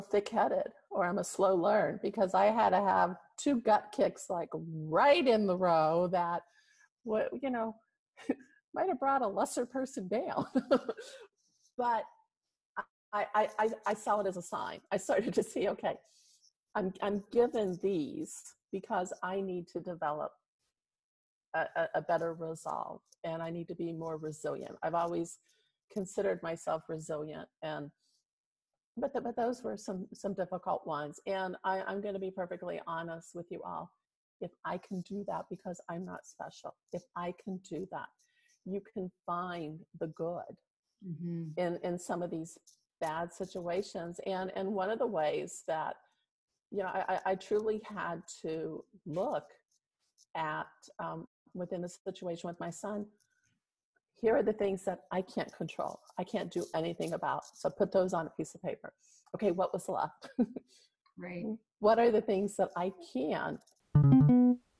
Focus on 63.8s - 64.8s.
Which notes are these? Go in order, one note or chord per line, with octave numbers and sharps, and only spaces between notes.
D3
C#3
C4
D3
B3